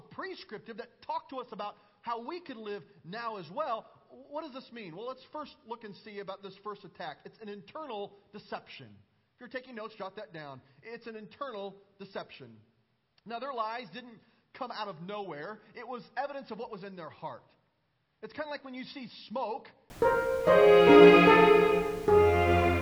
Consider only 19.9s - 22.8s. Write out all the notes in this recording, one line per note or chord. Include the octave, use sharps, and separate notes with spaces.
A#4 C5
F3 G#4 C5 C#5 D#5
D4 A#4
A4
F2 F4 G#4